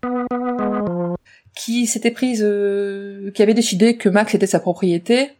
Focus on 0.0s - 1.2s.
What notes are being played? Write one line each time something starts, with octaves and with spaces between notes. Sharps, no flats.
B3
B3
G#3
F3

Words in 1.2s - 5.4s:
qui s'était prise, euh, qui avait décidé que Max était sa propriété.